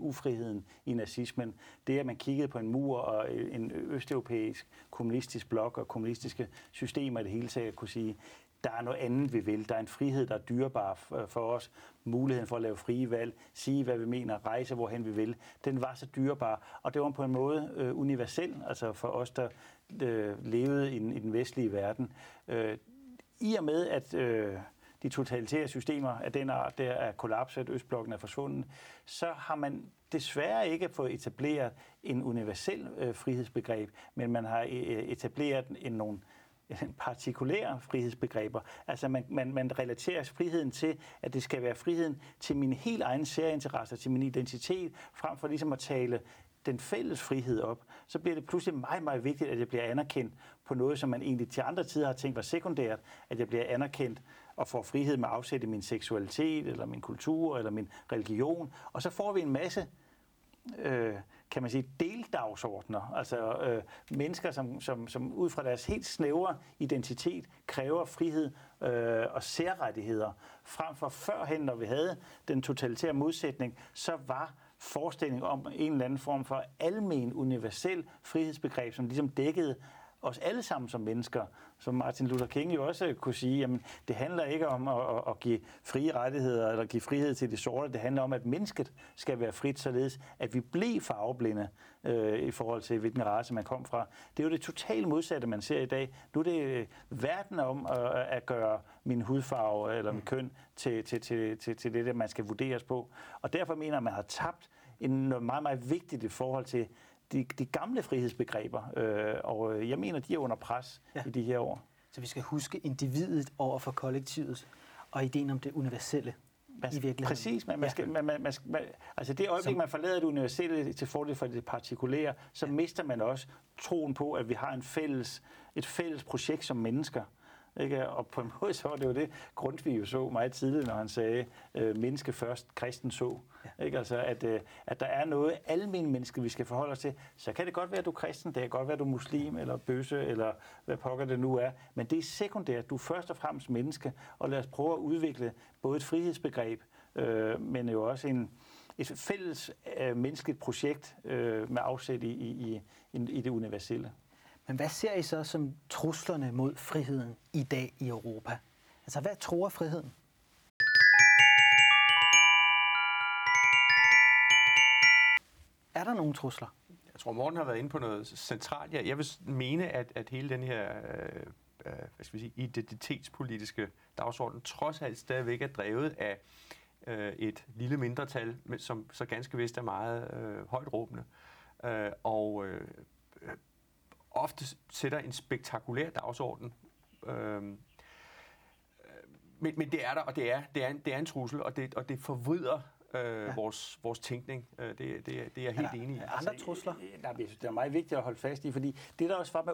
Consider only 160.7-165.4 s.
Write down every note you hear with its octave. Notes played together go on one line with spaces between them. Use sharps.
A6
F#6
A6
G#6 B6
G#5
B6 D7
G#5 C#7 F7
C#7 F7
G#5
D7
C#7 F7
D6
F#7
B5
F7
D7 F#7
B5
B5
F6
F6
B5 B6
C#7
D7
F6 C#7 F7
A6
A5 B6
C#7
B6 D7
A5
A5 D7 F#7
D7
A5 C#7 F7
F6 B6 D7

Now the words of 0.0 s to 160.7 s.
ufriheden i nazismen. Det, at man kiggede på en mur og en østeuropæisk kommunistisk blok og kommunistiske systemer i det hele taget, kunne sige, der er noget andet, vi vil. Der er en frihed, der er dyrebar øh, for os. Muligheden for at lave frie valg, sige, hvad vi mener, rejse, hvorhen vi vil. Den var så dyrebar, og det var på en måde øh, universel, altså for os, der øh, levede i, i den vestlige verden. Øh, I og med, at øh, de totalitære systemer af den art der er kollapset, Østblokken er forsvundet, så har man desværre ikke fået etableret en universel øh, frihedsbegreb, men man har øh, etableret en, nogle partikulære frihedsbegreber. Altså man, man, man relaterer friheden til, at det skal være friheden til min helt egen særinteresser, til min identitet, frem for ligesom at tale den fælles frihed op, så bliver det pludselig meget, meget vigtigt, at jeg bliver anerkendt på noget, som man egentlig til andre tider har tænkt var sekundært, at jeg bliver anerkendt og får frihed med at afsætte min seksualitet, eller min kultur, eller min religion. Og så får vi en masse øh, kan man sige, deldagsordner. Altså øh, mennesker, som, som, som ud fra deres helt snævre identitet kræver frihed øh, og særrettigheder. Frem for førhen, når vi havde den totalitære modsætning, så var forestilling om en eller anden form for almen, universel frihedsbegreb, som ligesom dækkede os alle sammen som mennesker, som Martin Luther King jo også kunne sige, jamen det handler ikke om at, at give frie rettigheder eller give frihed til de sorte, det handler om, at mennesket skal være frit, således at vi bliver farveblinde øh, i forhold til, hvilken race man kom fra. Det er jo det totalt modsatte, man ser i dag. Nu er det øh, verden om at, at gøre min hudfarve øh, eller min køn til, til, til, til, til det, der man skal vurderes på. Og derfor mener jeg, at man har tabt en noget meget, meget vigtigt i forhold til de, de gamle frihedsbegreber, øh, og jeg mener, de er under pres ja. i de her år. Så vi skal huske individet over for kollektivet, og ideen om det universelle man, i virkeligheden. Præcis. Man, man skal, man, man, man, man, altså det øjeblik, man forlader det universelle til fordel for det partikulære, så ja. mister man også troen på, at vi har en fælles, et fælles projekt som mennesker. Ikke? Og på en måde så var det jo det, Grundtvig jo så meget tidligt, når han sagde, øh, menneske først, kristen så. Ja. Ikke? Altså, at, øh, at der er noget almen menneske, vi skal forholde os til. Så kan det godt være, at du er kristen, det kan godt være, at du er muslim, eller bøsse, eller hvad pokker det nu er. Men det er sekundært. Du er først og fremmest menneske, og lad os prøve at udvikle både et frihedsbegreb, øh, men jo også en, et fælles øh, menneskeligt projekt øh, med afsæt i, i, i, i det universelle. Men hvad ser I så som truslerne mod friheden i dag i Europa? Altså, hvad tror friheden?